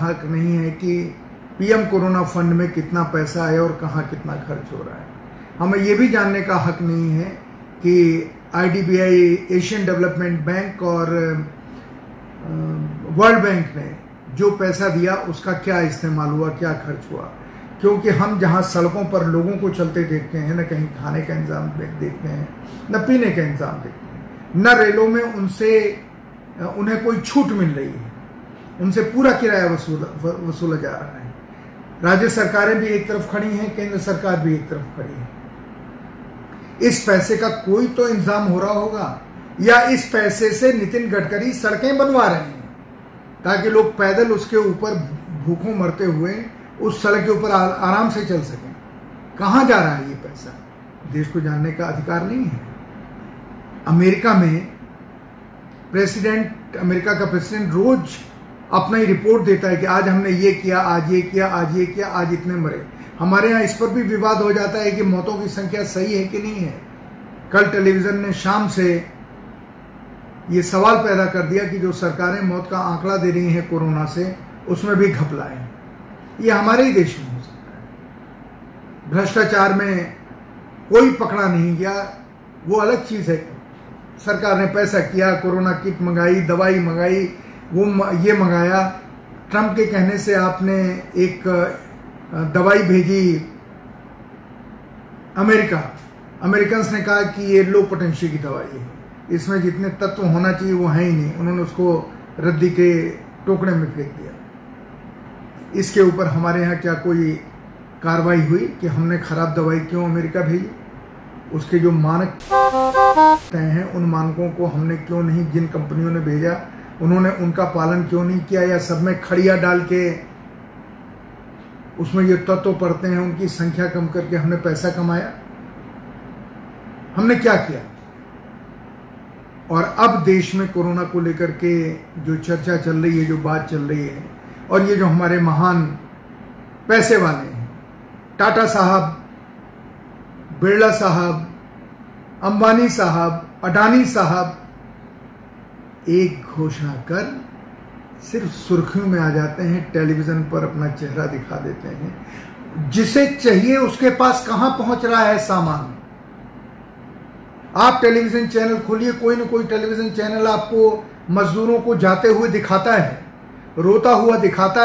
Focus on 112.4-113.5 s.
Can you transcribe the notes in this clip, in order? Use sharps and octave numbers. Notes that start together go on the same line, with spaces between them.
G4 C5
C4
G4 C5
D#4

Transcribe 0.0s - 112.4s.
हक नहीं है कि पीएम कोरोना फंड में कितना पैसा है और कहाँ कितना खर्च हो रहा है। हमें ये भी जानने का हक नहीं है कि आईडीबीआई एशियन डेवलपमेंट बैंक और वर्ल्ड बैंक ने जो पैसा दिया उसका क्या इस्तेमाल हुआ, क्या खर्च हुआ। क्योंकि हम जहाँ सड़कों पर लोगों को चलते देखते हैं, न कहीं खाने का इंतज़ाम देखते हैं, न पीने का इंतज़ाम देखते हैं। न रेलों में उनसे उन्हें कोई छूट मिल रही है। उनसे पूरा किराया वसूला वसूला जा रहा है। राज्य सरकारें भी एक तरफ़ खड़ी हैं, केंद्र सरकार भी एक तरफ़ खड़ी है। इस पैसे का कोई तो इंतज़ाम हो रहा होगा, या इस पैसे से नितिन गडकरी सड़कें बनवा रहे हैं, ताकि लोग पैदल उसके ऊपर भूखों मरते हुए उस सड़क के ऊपर आराम से चल सकें। कहाँ जा रहा है ये पैसा? देश को जानने का अधिकार नहीं है। अमेरिका में प्रेसिडेंट, अमेरिका का प्रेसिडेंट रोज अपना ही रिपोर्ट देता है कि आज हमने ये किया, आज ये किया, आज ये किया, आज इतने मरे। हमारे यहाँ इस पर भी विवाद हो जाता है कि मौतों की संख्या सही है कि नहीं है। कल टेलीविज़न ने शाम से ये सवाल पैदा कर दिया कि जो सरकारें मौत का आंकड़ा दे रही हैं कोरोना से, उसमें भी घपलाए। है ये हमारे ही देश में हो सकता है। भ्रष्टाचार में कोई पकड़ा नहीं गया। वो अलग चीज़ है। सरकार ने पैसा किया, कोरोना किट मंगाई, दवाई मंगाई, वो ये मंगाया। ट्रंप के कहने से आपने एक दवाई भेजी अमेरिका। अमेरिकन ने कहा कि ये लो पोटेंशियल की दवाई है। इसमें जितने तत्व होना चाहिए, वो है ही नहीं। उन्होंने उसको रद्दी के टोकरे में फेंक दिया। इसके ऊपर हमारे यहाँ क्या कोई कार्रवाई हुई कि हमने खराब दवाई क्यों अमेरिका भेजी? उसके जो मानक